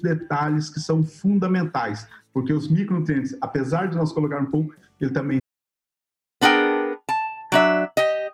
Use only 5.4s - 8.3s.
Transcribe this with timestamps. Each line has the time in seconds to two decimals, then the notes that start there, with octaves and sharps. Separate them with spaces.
6.41 B3 D4 G#4 A#4 G5
7.09 A5
7.52 F#3 D4 E5
7.97 G4 D#5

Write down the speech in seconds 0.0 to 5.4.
detalhes que são fundamentais, porque os micronutrientes, apesar de nós colocar um pouco, ele também